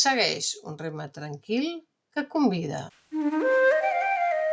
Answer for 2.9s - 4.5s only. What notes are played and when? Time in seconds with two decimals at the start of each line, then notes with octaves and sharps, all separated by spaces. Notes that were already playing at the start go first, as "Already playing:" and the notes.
3.12 D#4
3.22 D4
3.31 D#4
3.41 C5
3.71 D#5
3.82 G5
3.92 F5
4.02 G5
4.17 F5
4.32 D#5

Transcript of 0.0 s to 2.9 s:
segueix un ritme tranquil que convida